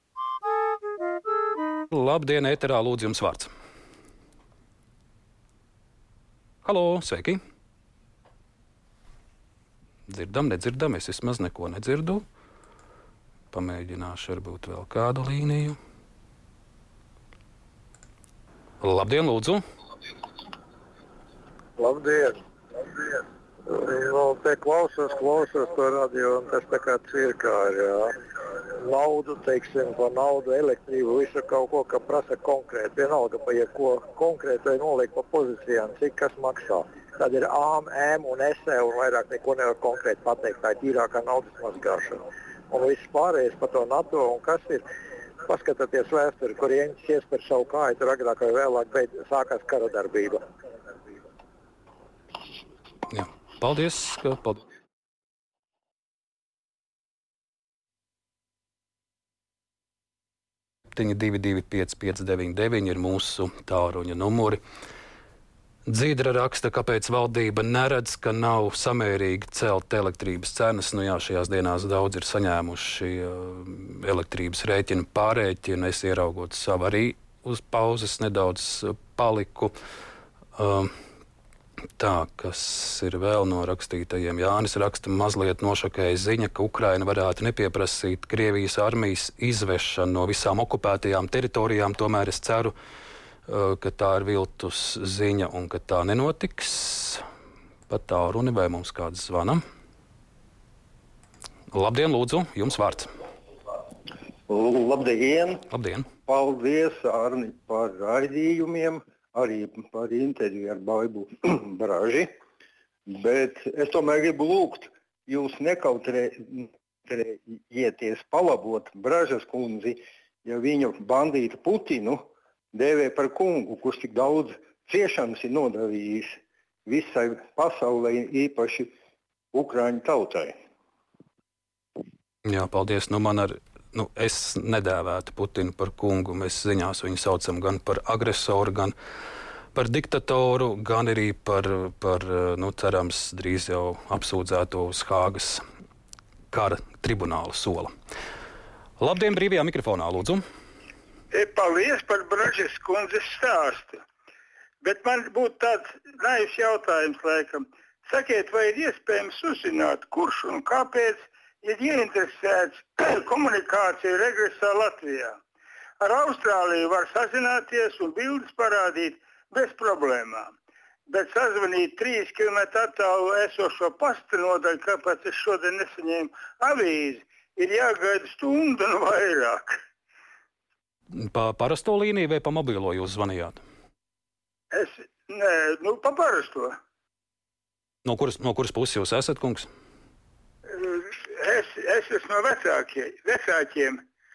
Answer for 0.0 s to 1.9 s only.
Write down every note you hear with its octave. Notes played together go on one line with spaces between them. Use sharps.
C6 D6
A4 G#5 D#6
G#4
F4 D#5
G#4 A4 E6
D#4 B5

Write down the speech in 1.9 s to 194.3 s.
Labdien, ēterā lūdzu jums vārds. Halo, sveiki! Dzirdam, nedzirdam, es vismaz neko nedzirdu. Pamēģināšu varbūt vēl kādu līniju. Labdien, lūdzu! Labdien! Labdien. Nu, te klausos, klausos to radio, un tas tā kā cirkā ir. Jā. Naudu, teiksim, par naudu, elektrību, visu kaut ko, ka prasa konkrēti. Vienalga, pa jebko konkrēti vai noliek pa pozīcijām, cik kas maksā. Tad ir ām, ēm un esē, un vairāk neko nevar konkrēti pateikt. Tā ir tīrākā naudas mazgāšana. Un viss pārējais par to NATO un kas ir. Paskatieties vēsturi, kur ieņķis iespēr savu kāju, tur agrāk vai vēlāk beid, sākās kara darbība. Jā. Paldies! Ka, paldies. Tiņa 225, 599 ir mūsu tāruņa numuri. Dzīdra raksta, kāpēc valdība neredz, ka nav samērīgi celt elektrības cenas. Nu, jā, šajās dienās daudz ir saņēmuši uh, elektrības rēķinu pārēķinu. Es ieraugot savu arī uz pauzes nedaudz uh, paliku. Uh, Tā, kas ir vēl no rakstītajiem, Jānis raksta, mazliet nošokēja ziņa, ka Ukraina varētu nepieprasīt Krievijas armijas izvešanu no visām okupētajām teritorijām. Tomēr es ceru, ka ka tā ir viltus ziņa un ka tā nenotiks. pat tālruni, vai mums kāds zvana? Labdien, lūdzu, jums vārds. Labdien! Labdien! Paldies, Arni, par raidījumiem, arī par interviju ar Baibu Braži. Bet es tomēr gribu lūgt jūs nekautrējieties palabot Bražas kundzi, ja viņu bandītu Putinu dēvē par kungu, kurš tik daudz ciešanas ir nodarījis visai pasaulē, īpaši Ukrāņu tautai. Jā, paldies. Nu, man ar nu, es nedēvētu Putinu par kungu. Mēs ziņās viņu saucam gan par agresoru, gan par diktatoru, gan arī par, par nu, cerams, drīz jau apsūdzēto uz Hāgas kara tribunāla sola. Labdien, brīvajā mikrofonā, lūdzu! E, paldies par Bražas kundzes stāstu. Bet man būtu tāds naivs jautājums, laikam. Sakiet, vai ir iespējams uzzināt, kurš un kāpēc ir ieinteresēts komunikāciju regresā Latvijā. Ar Austrāliju var sazināties un bildes parādīt bez problēmām. Bet sazvanīt trīs km attālu esošo pasta nodaļu, kāpēc es šodien nesaņēmu avīzi, ir jāgaida stundu un vairāk. Pa parasto līniju vai pa mobilo jūs zvanījāt? Es, nē, nu, pa parasto. No kuras, no kuras puses jūs esat, kungs? es, es esmu no vecākie, vecākiem.